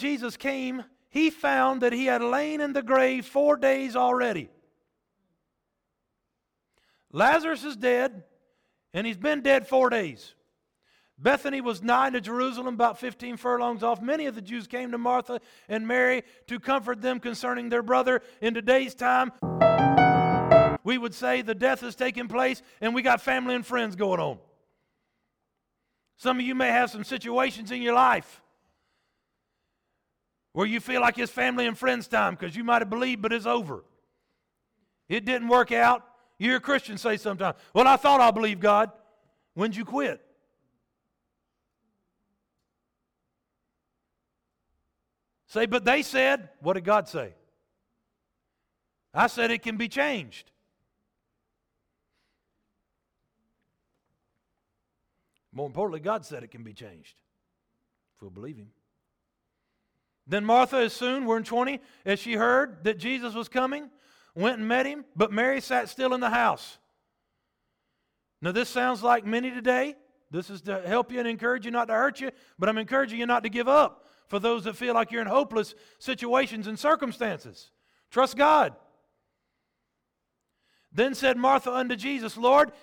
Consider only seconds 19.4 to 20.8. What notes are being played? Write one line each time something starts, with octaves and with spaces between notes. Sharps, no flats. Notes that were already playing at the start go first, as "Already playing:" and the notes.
E1
E1 E5
C#3 G5
E1 F#5
E1
E1
D2 E5